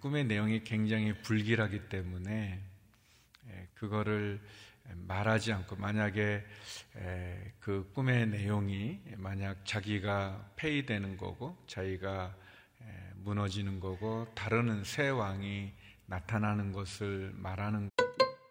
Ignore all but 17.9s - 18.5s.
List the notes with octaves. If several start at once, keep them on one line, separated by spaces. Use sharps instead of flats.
B4
C5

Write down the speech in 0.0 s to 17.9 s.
꿈의 내용이 굉장히 불길하기 때문에 그거를 말하지 않고 만약에 그 꿈의 내용이 만약 자기가 폐위되는 거고 자기가 무너지는 거고 다른 새 왕이 나타나는 것을 말하는